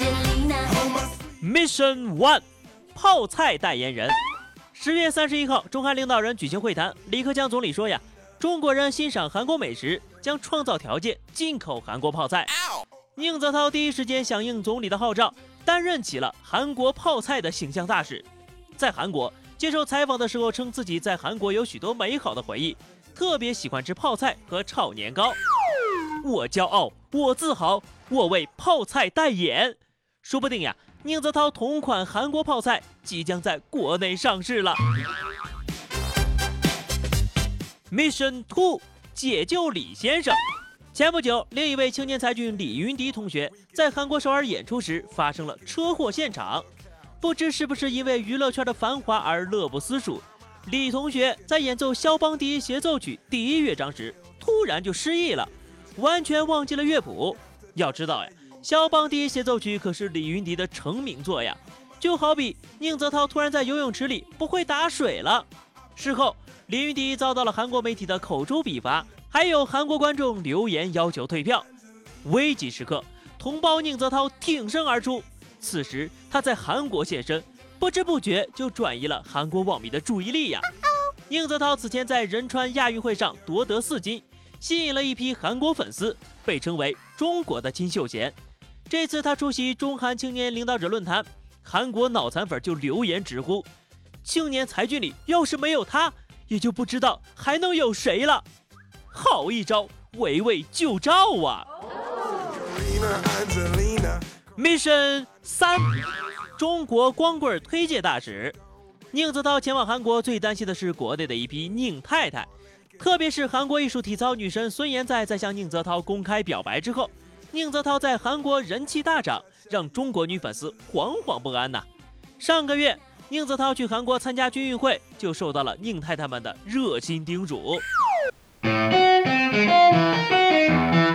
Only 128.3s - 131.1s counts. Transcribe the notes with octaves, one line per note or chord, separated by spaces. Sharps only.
A2
F#4
C4
G#3
F4
E3
A#4
F#4
D#4
E2
E3